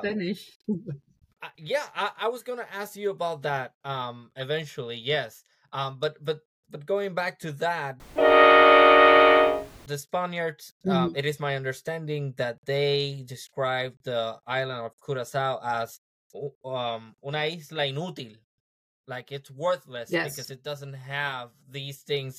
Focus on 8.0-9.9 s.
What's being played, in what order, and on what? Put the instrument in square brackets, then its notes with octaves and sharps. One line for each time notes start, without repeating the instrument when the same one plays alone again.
[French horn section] C#3 D4 F#4 A#4 D5 D#5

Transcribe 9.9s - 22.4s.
the Spaniards, um, mm-hmm. um, it is my understanding that they described the island of Curacao as um una isla inútil, like it's worthless yes. because it doesn't have these things